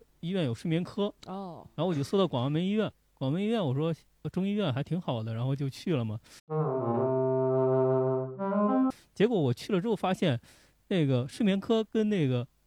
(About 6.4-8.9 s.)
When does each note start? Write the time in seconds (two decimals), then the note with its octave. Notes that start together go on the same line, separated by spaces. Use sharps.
6.50 D#3
6.60 D3
6.66 C3
6.81 A#2
6.93 A#2
6.97 C3
8.37 G3
8.52 G#3
8.68 C4